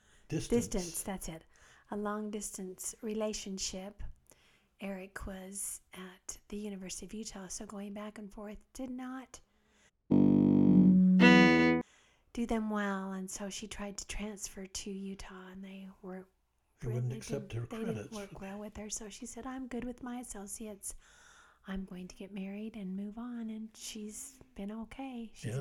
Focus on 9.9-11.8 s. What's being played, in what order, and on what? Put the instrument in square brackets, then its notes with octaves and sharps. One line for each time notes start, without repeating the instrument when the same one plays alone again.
[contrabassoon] G1
[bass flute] F#3
[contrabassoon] E2 [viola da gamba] B3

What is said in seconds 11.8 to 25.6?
do them well, and so she tried to transfer to Utah, and they were They wouldn't they accept her They credits. didn't work well with her, so she said, "I'm good with my associates. I'm going to get married and move on." And she's been okay. She's Yeah.